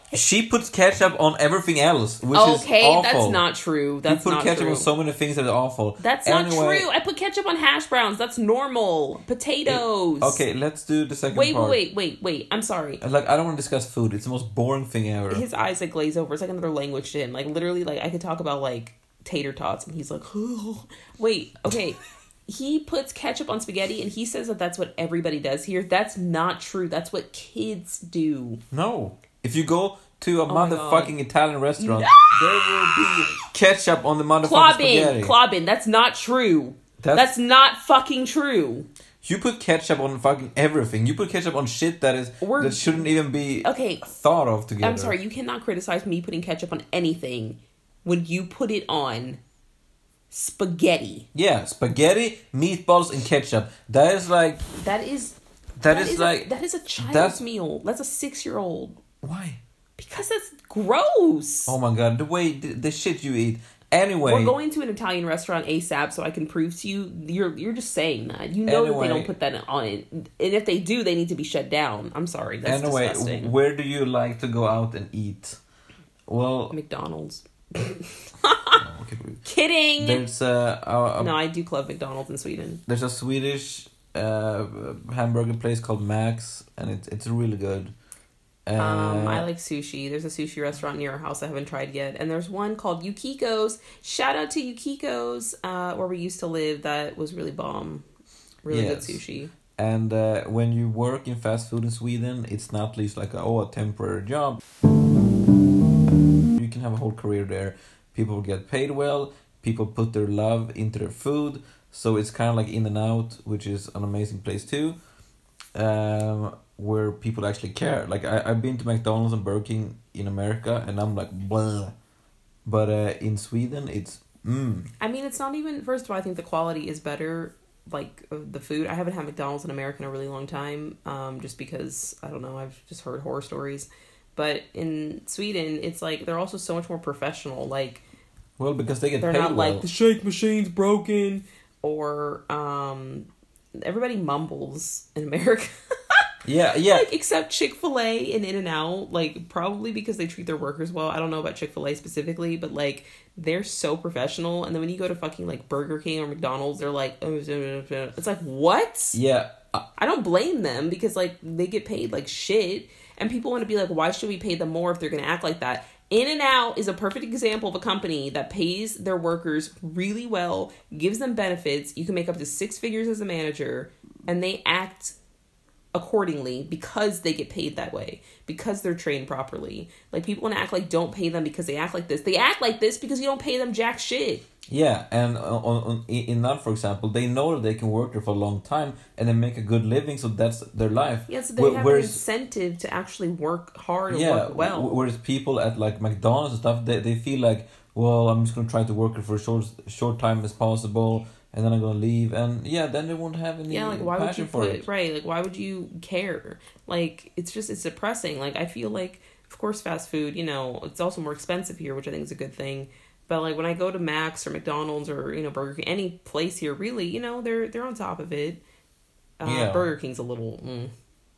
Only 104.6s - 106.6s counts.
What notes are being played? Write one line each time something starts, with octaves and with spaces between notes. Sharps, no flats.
A1 G2 D3 A3
A#1 A2 G3
F2 C3 G3 D4
G1 F2 D#3 A3
D#2 D#3 G3 D4
A#3